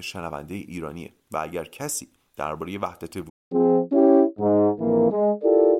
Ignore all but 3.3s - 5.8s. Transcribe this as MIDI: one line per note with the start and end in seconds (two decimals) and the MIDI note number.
3.52 3.80 53
3.52 3.80 60
3.52 3.80 68
3.92 4.23 61
3.92 4.23 64
3.92 4.23 67
3.92 4.23 73
4.39 4.69 44
4.79 5.10 34
4.79 5.10 41
4.79 5.10 52
4.79 5.10 58
5.11 5.31 56
5.42 5.75 64
5.42 5.75 65
5.42 5.75 67
5.42 5.75 69
5.42 5.75 70
5.42 5.75 74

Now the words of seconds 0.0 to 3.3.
شنونده ایرانیه و اگر کسی درباره وحدت